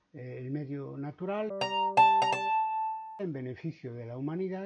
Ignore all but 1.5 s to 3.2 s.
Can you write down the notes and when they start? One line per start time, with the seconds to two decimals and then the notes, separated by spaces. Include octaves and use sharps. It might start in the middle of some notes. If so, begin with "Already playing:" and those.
Already playing: G3
1.61 A#5
1.97 A5
2.22 A#5
2.32 A5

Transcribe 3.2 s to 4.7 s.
en beneficio de la humanidad